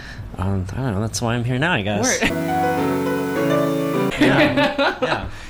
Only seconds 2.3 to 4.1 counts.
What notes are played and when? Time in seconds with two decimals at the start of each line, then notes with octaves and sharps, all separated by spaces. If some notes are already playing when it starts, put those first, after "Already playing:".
Already playing: F#2 E3 B3 E5
2.48 F#5
2.63 B4
2.77 C#3 F#3 A3 A4
2.92 A4
3.06 B4
3.35 C#3 E3 A3 C#5
3.50 D5
3.93 C#3 G3 B3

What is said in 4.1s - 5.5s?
Yeah. yeah.